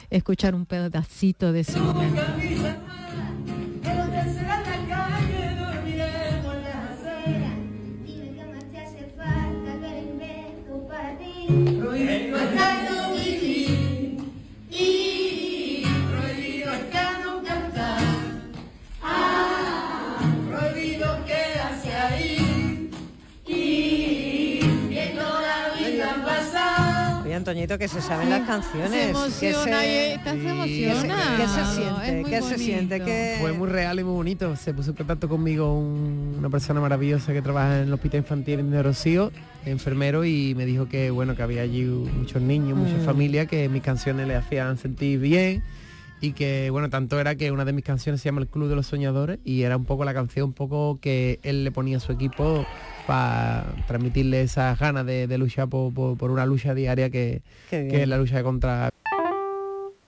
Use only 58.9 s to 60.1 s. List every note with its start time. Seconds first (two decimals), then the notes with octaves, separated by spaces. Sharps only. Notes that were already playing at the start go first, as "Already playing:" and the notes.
59.06 A5
59.12 G4
59.19 E4
59.25 F4
59.31 G4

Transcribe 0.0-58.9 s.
escuchar un pedacito de ese momento. rồi Antoñito, que se saben las canciones. Se que se- y estás Sí. emocionado. ¿Qué se Es siente? muy ¿Qué se siente? ¿Qué- Fue muy real y muy bonito. Se puso en contacto conmigo un- una persona maravillosa que trabaja en el hospital infantil de Rocío, enfermero, y me dijo que bueno, que había allí muchos niños, muchas Mm. familias, que mis canciones le hacían sentir bien y que bueno, tanto era que una de mis canciones se llama El Club de los Soñadores y era un poco la canción un poco que él le ponía a su equipo para transmitirle esas ganas de, luchar por, una lucha diaria que, es la lucha contra